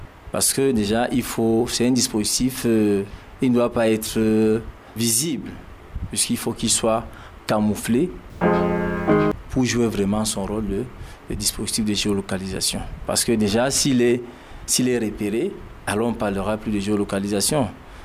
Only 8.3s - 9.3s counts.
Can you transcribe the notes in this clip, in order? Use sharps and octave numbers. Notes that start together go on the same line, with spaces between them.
F2 F3 G#3
D#3 G#3